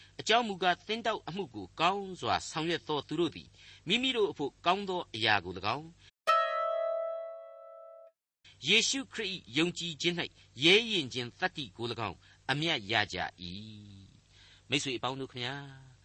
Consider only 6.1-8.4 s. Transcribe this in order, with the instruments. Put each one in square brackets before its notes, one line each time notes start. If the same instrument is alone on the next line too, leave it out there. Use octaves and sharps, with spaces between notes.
[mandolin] C#5 D#5 E5 E6